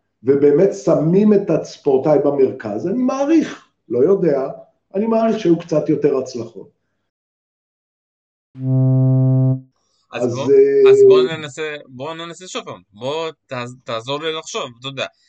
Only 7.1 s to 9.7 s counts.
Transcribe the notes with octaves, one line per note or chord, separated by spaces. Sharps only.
C3